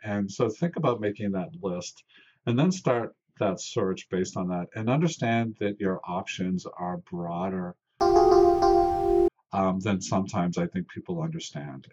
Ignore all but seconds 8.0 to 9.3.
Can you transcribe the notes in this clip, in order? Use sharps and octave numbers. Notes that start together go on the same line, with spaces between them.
F4 G4
F#4 G#4
F4 G4
F4 G4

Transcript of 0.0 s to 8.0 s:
And so think about making that list, and then start that search based on that, and understand that your options are broader.